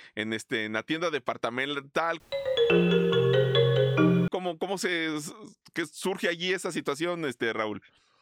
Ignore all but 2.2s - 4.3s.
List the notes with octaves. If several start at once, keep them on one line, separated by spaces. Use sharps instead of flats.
C#5
C5
A#4
F3 F4 G#4
G4 A#4
C3 G4 A#4
G#4 C5
C3 A#4 C#5
G#4 C5
F3 D#4 G4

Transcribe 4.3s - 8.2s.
¿Cómo, cómo se surge allí esa situación, este, Raúl?